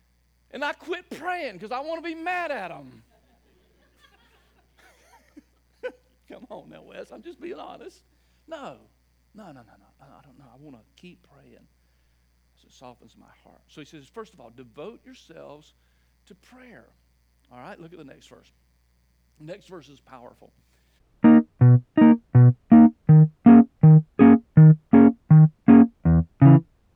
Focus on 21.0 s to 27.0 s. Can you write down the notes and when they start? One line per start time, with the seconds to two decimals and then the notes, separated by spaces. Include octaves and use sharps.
21.24 A#3 D#4
21.61 B2
21.97 A#3 D#4
22.35 B2
22.72 A#3 D#4
23.09 D#3
23.46 A#3 C#4 G#4
23.83 D#3
24.19 A#3 C#4 G#4
24.57 D#3
24.93 A#3 C#4 G#4
25.30 D#3
25.68 A#3 C#4 G#4
26.05 E2
26.42 C#3 E3